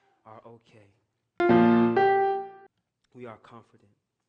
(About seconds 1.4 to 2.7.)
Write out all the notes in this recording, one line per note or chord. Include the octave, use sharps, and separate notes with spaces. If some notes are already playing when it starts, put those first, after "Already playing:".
Already playing: F4
A#2 F3
G4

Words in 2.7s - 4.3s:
We are confident.